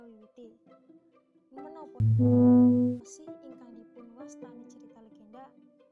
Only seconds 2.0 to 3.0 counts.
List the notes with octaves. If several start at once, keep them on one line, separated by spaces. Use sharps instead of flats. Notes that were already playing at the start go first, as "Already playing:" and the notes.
Already playing: A2
B3